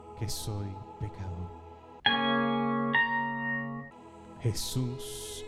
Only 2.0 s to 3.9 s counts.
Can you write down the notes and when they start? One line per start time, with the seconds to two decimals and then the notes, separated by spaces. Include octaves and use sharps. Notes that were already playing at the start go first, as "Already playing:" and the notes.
2.06 C#3 A#3 C#4 G#5
2.95 A#5